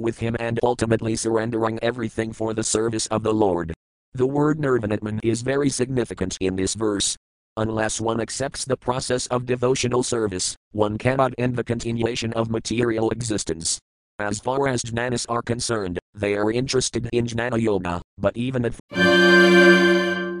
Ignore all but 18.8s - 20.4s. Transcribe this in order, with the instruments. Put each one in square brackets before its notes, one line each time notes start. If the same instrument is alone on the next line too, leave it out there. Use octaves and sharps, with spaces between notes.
[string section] F#2 F4 D5 G6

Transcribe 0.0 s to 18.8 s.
with Him, and ultimately surrendering everything for the service of the Lord. The word nirvanatman is very significant in this verse, Unless one accepts the process of devotional service, one cannot end the continuation of material existence. As far as jnanas are concerned, they are interested in jnana yoga, but even if